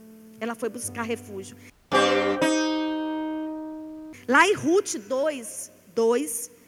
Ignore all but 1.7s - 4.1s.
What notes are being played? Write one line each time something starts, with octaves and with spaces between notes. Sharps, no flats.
G2 C4 G4
D#4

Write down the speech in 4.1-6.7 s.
Lá em Ruth 2, 2,